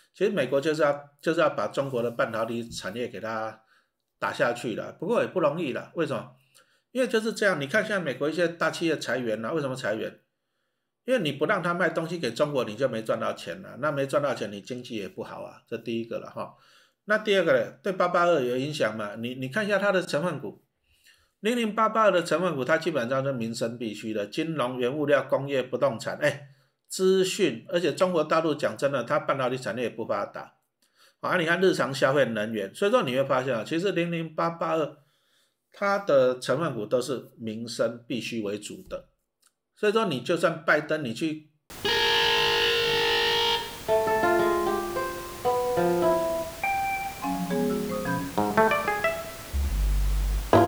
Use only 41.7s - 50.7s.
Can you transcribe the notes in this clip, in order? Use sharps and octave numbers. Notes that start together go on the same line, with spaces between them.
G#4 A#4
A3
A4
F4
G#3
G4
C5
B3
F3
E4
G5
F#3 C#4 F5 G#5 C6
F3
G#3 B3 G#4 C#5
F#4 E6
C5 C#6 D#6
B2 F3 C#4 B5 G6
G#2
A3
D5
G#4
E5
C#2
G1
G#2 E3 D#4 F4